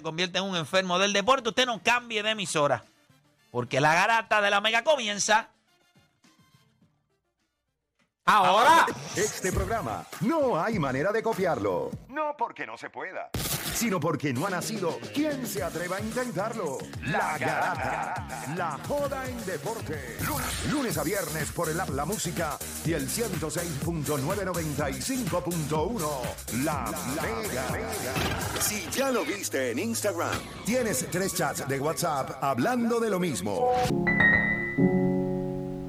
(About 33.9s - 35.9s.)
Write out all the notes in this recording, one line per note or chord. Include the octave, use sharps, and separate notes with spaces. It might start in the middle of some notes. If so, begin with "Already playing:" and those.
Already playing: C#3 F3 G#3
B6
A#6
B6
C#3 F#3